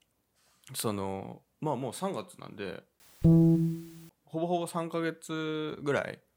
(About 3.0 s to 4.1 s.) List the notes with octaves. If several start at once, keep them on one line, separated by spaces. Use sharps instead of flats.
E3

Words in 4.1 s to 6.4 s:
ほぼほぼ3ヶ月ぐらい、